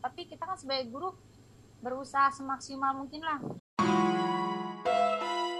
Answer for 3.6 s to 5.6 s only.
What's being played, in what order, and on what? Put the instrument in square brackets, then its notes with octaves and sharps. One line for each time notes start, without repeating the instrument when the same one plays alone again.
[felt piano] E3 F#3 F4 [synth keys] G#3 [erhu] B5 [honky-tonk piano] C#6
[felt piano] B4 F5 [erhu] E5
[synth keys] F4 [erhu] B5